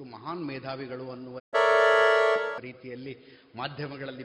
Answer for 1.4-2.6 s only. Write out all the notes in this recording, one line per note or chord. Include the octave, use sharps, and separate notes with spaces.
A4 A#4 C#5 D5 E5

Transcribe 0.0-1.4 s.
ಮಹಾನ್ ಮೇಧಾವಿಗಳು ಅನ್ನುವ